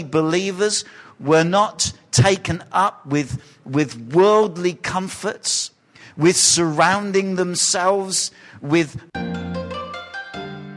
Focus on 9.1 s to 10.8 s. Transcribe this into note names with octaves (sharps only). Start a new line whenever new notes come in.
F2 F3 A#3 D4 F4 G5
F5
C5
C5
D5
F5
G5
D3 G3 D4 F5